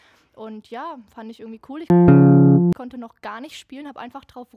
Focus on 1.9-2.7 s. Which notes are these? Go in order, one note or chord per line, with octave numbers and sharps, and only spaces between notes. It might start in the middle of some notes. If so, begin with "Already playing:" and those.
Already playing: F3
C#3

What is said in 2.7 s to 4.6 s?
konnte noch gar nicht spielen, habe einfach drauf